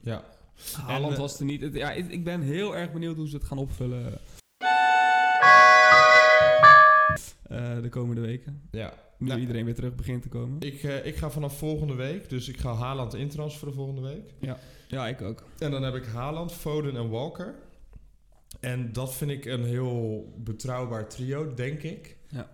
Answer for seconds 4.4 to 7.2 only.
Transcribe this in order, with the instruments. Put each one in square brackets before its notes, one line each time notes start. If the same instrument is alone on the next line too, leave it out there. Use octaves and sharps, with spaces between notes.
[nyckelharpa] F#5 A5
[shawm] B4 [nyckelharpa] C#5 D#5 [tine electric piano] F#5 C#6 G#6
[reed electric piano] D#6
D6 G#6 A6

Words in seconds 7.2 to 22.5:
eh, de komende weken. Ja. Nu Nou, iedereen weer terug begint te komen. ik, eh, ik ga vanaf volgende week, dus ik ga Haaland intransferen volgende week. Ja, ik ook. En dan heb ik Haaland, Foden en Walker. En dat vind ik een heel betrouwbaar trio, denk ik. Ja.